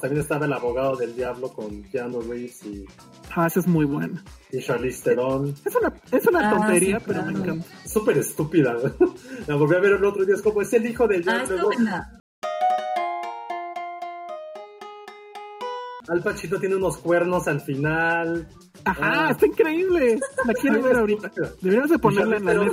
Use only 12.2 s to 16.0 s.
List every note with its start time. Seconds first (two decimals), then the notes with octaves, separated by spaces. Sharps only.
12.43 D#5 F5
12.61 F#5
12.70 D#5
12.78 F#5
12.96 F4 G#5
13.23 A#4
13.50 F4
13.76 F4
14.02 F4
14.29 D#5
14.55 G#4
14.81 G#4
15.08 G#4
15.35 G#4
15.61 B4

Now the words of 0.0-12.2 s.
También estaba El abogado del diablo con Keanu Reeves y, Ah, esa es muy buena. y Charlize Theron. Es una, es una Ah, tontería, sí, pero me encanta. Súper estúpida. La volví a ver el otro día, es como es el hijo Ah, está Luego, buena.